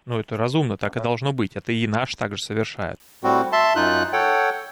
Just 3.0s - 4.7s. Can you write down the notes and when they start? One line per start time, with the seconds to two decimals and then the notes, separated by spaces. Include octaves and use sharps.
3.23 A2 G3 C4 F#4
3.53 E5 A5 C6
3.76 F#2 D#4 F4 F#6
4.13 A4 C#5 F#5 G5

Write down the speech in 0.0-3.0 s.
Ну, это разумно, так и должно быть. Это и наш также совершают.